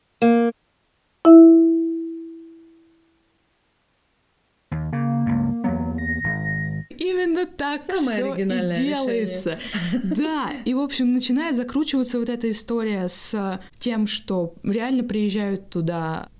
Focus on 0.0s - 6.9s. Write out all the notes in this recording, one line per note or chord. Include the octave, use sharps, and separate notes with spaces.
A#3
E4 E5
D#2
C#3 A#3
C#2 G2
E2 F#3 A#3 B3
A#6
G#1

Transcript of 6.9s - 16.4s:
Именно так все и делается. Решение. Да, и, в общем, начинает закручиваться вот эта история с тем, что реально приезжают туда